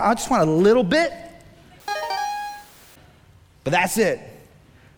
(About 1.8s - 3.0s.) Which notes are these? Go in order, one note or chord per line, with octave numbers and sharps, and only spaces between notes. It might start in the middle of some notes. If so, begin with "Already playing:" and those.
G#5
D#5
A#5
G5
G#5